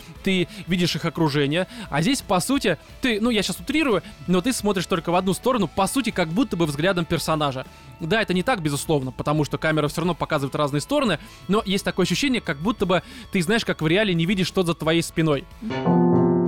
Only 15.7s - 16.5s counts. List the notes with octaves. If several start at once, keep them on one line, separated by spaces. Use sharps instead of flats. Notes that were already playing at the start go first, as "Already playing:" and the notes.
Already playing: C3
F3 B3 F4
C3